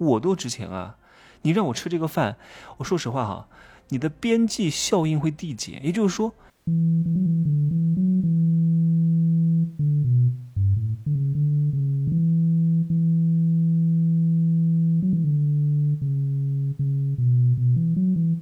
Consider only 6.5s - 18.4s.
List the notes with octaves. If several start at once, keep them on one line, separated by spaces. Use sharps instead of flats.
E3
E3
F#3
E3
D3
E3
F#3
E3
D3
B2
G2
A2
D3
C#3
D3
C#3
D3
E3
E3
F#3
E3
D3
C#3
C#3
B2
B2
E3
F#3
E3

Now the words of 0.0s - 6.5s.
我多值钱啊！你让我吃这个饭，我说实话哈，你的边际效应会递减，也就是说。”